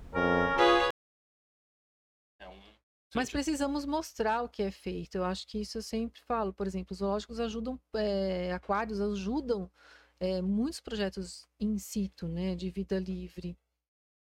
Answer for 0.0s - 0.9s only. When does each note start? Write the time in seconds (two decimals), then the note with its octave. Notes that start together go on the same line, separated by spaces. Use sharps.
0.14 F2 C#4 A#4
0.58 F4 G#4 B4 C#5